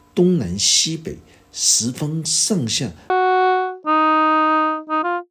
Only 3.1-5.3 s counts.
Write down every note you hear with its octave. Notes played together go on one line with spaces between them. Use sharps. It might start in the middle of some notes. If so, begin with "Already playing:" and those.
Already playing: F#4
D#4
D#4
F4